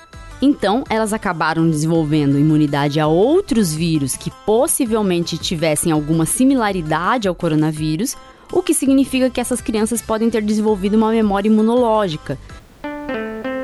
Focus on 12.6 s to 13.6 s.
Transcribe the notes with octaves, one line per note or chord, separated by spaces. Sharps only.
D4
C4
A3
C4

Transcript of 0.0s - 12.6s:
Então, elas acabaram desenvolvendo imunidade a outros vírus que possivelmente tivessem alguma similaridade ao coronavírus, o que significa que essas crianças podem ter desenvolvido uma memória imunológica,